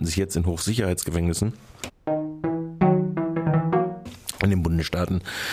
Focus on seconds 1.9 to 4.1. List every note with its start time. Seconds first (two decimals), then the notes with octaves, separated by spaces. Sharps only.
2.07 D#3
2.44 E3
2.81 D#3 F#3
3.17 E3
3.36 E3
3.47 D#3
3.54 E3
3.73 F#3 A#3